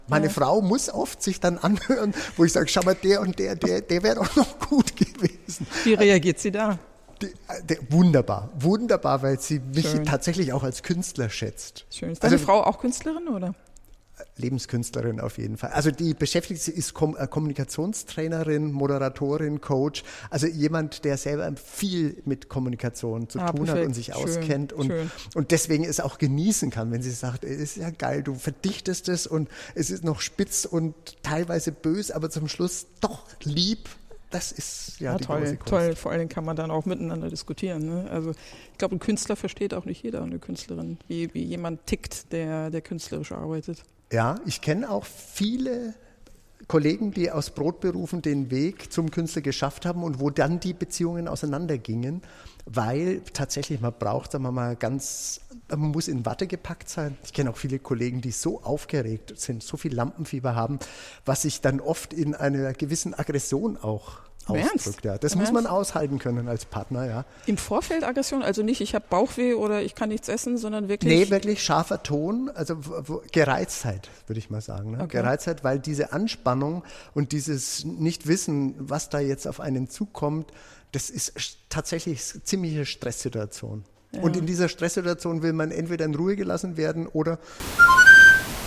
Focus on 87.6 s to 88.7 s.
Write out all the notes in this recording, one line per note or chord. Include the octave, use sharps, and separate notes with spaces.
F6
C6
F#6
G6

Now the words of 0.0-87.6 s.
Meine ja. Frau muss oft sich dann anhören, wo ich sage, schau mal, der und der, der, der wäre doch noch gut gewesen. Wie reagiert sie da? Die, die, wunderbar, wunderbar, weil sie mich Schön. tatsächlich auch als Künstler schätzt. Schön. Ist deine also, Frau auch Künstlerin, oder? Lebenskünstlerin auf jeden Fall. Also die beschäftigt sich, ist äh, Kommunikationstrainerin, Moderatorin, Coach, also jemand, der selber viel mit Kommunikation zu ah, tun perfekt. hat und sich schön, auskennt und, und deswegen es auch genießen kann, wenn sie sagt, es ist ja geil, du verdichtest es und es ist noch spitz und teilweise böse, aber zum Schluss doch lieb das ist ja, ja toll, toll. Vor allen Dingen kann man dann auch miteinander diskutieren. Ne? Also ich glaube, ein Künstler versteht auch nicht jeder, eine Künstlerin, wie, wie jemand tickt, der, der künstlerisch arbeitet. Ja, ich kenne auch viele Kollegen, die aus Brotberufen den Weg zum Künstler geschafft haben und wo dann die Beziehungen auseinandergingen, weil tatsächlich man braucht, sagen wir mal, ganz, man muss in Watte gepackt sein. Ich kenne auch viele Kollegen, die so aufgeregt sind, so viel Lampenfieber haben, was sich dann oft in einer gewissen Aggression auch ausdrückt. Ja. Das Im muss man aushalten können als Partner, ja. Im Vorfeld Aggression, also nicht, ich habe Bauchweh oder ich kann nichts essen, sondern wirklich. Nee, wirklich scharfer Ton, also Gereiztheit, würde ich mal sagen. Ne? Okay. Gereiztheit, weil diese Anspannung und dieses Nicht-Wissen, was da jetzt auf einen zukommt, das ist tatsächlich eine ziemliche Stresssituation. Ja. Und in dieser Stresssituation will man entweder in Ruhe gelassen werden oder